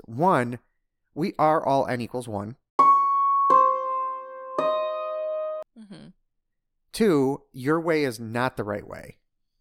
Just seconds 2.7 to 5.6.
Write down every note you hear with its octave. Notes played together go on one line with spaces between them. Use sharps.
C#6
C5
D#5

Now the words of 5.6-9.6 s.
hmm Two, your way is not the right way.